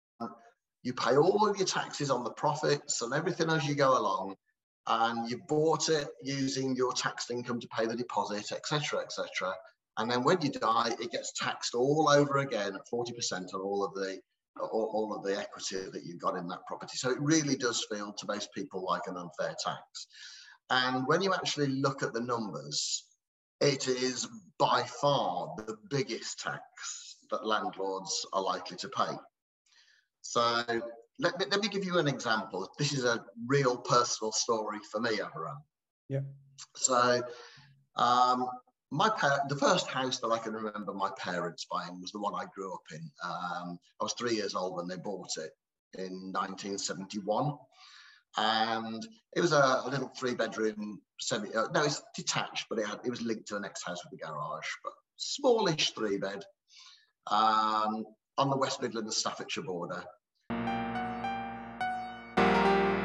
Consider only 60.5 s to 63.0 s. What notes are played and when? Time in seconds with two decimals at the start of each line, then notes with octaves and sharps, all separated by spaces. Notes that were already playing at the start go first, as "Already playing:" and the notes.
Already playing: B1 A#2 A#3
60.67 G5
60.95 F#5
61.24 G5
61.81 F#5
62.37 A#1 A#2 G3 A#3 F#5
62.55 A#4
62.65 G4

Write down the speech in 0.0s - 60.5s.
you pay all of your taxes on the profits and everything as you go along, and you bought it using your taxed income to pay the deposit, etc., etc. And then when you die, it gets taxed all over again at 40% on all of the all, of the equity that you got in that property. So it really does feel to most people like an unfair tax. And when you actually look at the numbers, it is by far the biggest tax that landlords are likely to pay. So let me, let me give you an example. This is a real personal story for me, Abraham. Yeah. So, um, my par- the first house that I can remember my parents buying was the one I grew up in. Um, I was three years old when they bought it in 1971, and it was a, a little three-bedroom semi. Uh, no, it's detached, but it, had, it was linked to the next house with a garage, but smallish three-bed um, on the West Midlands Staffordshire border.